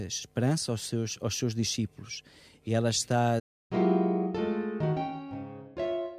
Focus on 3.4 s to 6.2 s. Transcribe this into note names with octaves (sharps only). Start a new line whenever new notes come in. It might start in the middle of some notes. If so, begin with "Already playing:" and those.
F#3 G#3 A#3 E4 F4 G4
G#3 A3 F4 A4
D#3 F#4
C#4 G5
G#2 C#3
F4 C#5 E5